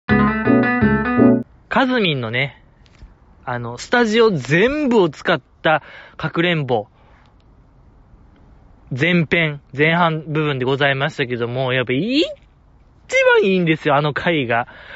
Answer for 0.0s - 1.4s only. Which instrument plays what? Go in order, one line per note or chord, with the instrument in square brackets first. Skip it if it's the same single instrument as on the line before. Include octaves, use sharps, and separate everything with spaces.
[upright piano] C#2 [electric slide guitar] B3
[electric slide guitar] G#3
A3
[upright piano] B2 A3 C#4 [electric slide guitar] B3
[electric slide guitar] B3
[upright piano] C#2 [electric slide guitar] A3
[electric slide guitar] B3
[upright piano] B2 A3 C#4